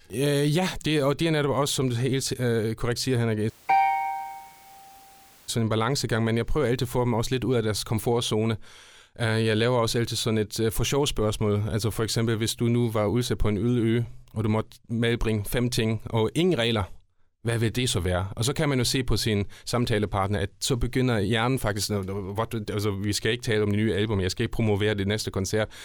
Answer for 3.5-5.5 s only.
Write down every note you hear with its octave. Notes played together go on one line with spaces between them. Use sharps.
G5 A#5 C#7 D7